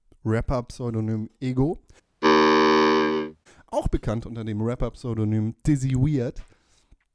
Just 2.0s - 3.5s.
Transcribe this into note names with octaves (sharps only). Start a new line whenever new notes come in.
D#2